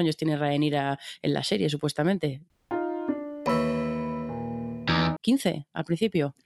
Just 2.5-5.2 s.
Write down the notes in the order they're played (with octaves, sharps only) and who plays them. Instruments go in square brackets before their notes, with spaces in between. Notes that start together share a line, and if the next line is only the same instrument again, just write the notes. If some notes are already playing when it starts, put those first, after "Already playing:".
[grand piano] D#4 F4
D4
[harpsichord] D#2 E3 [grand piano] C#5 B5 E6
[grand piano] A#2
[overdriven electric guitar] E2 [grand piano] D#4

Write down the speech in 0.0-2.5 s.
años tiene Rhaenyra en la serie, supuestamente.